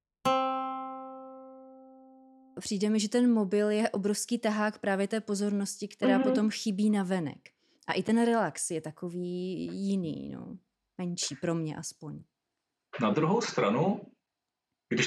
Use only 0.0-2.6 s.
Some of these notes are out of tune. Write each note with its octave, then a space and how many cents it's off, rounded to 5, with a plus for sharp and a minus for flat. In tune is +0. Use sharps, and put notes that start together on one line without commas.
C4 +10